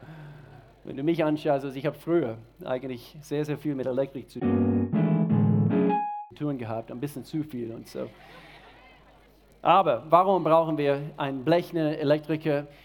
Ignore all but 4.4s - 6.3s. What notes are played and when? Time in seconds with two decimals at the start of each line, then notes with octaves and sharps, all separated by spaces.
4.42 G2 A#3 B3 C#4 F#4
4.93 D#3 E3 G#3 A3 D4 E4
5.30 A2 D3 E3 G#3 A3
5.69 F#3 A3 C#4 D4 E4 G#4
5.89 G#5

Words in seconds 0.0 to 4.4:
Wenn du mich anschaust, also ich habe früher eigentlich sehr, sehr viel mit Elektrik zu